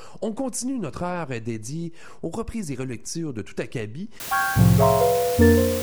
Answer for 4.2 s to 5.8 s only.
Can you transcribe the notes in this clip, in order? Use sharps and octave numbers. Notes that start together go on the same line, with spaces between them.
G5 C#6 F6 G6 G#6
C2 A2 C3 F3
G#4 C#5 E5 F5 A#5 C6
B4 F5
F2 A#3 D4 A#4 A6
C5